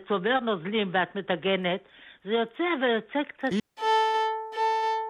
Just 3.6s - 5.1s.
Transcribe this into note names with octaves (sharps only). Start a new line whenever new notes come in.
A4
A4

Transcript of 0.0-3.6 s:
צובר נוזלים ואת מטגנת, זה יוצא ויוצא קצת